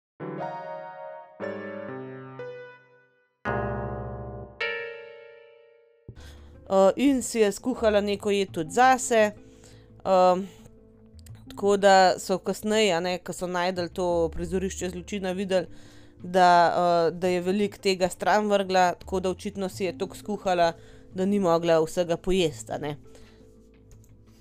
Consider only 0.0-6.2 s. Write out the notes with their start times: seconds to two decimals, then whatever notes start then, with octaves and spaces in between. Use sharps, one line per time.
0.20 D3 E3 F#3 G3
0.38 C#5 D#5 F5 F#5 A#5
1.40 G#2 G3 A4 C#5 D5 A6
1.88 C3
2.39 B4
3.45 C2 A#2 G#3
4.61 A4 A#4 C#5 D5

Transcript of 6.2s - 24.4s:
in si je skuhala neko jed tudi zase. tako da so kasneje, ne, ke so našli to prizorišče zločina, videli, da, da je veliko tega stran vrgla, tako da očitno si je toliko skuhala, da ni mogla vsega pojesti.